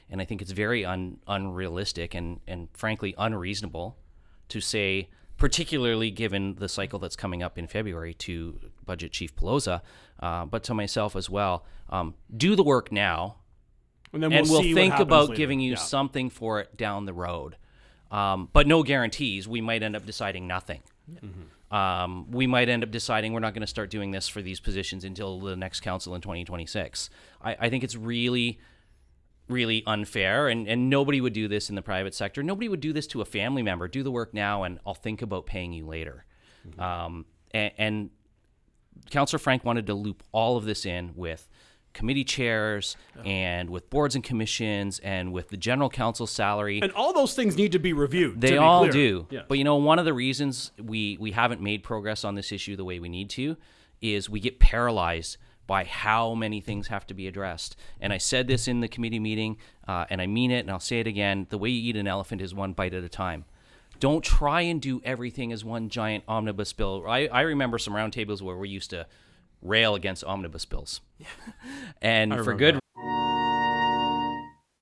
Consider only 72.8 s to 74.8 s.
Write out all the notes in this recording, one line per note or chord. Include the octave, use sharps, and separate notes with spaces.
D2 A#2 D4 F#4 A#5